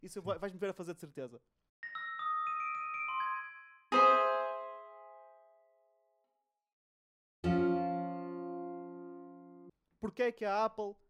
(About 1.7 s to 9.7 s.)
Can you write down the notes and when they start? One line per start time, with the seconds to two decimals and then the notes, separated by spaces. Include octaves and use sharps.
1.83 A#6
1.95 E6
2.19 D#6
2.47 D#7
2.60 D7
2.75 D#7
2.94 D7
3.08 C6
3.20 G#6
3.92 G#4 C5 E5
7.44 F3 C#4 F4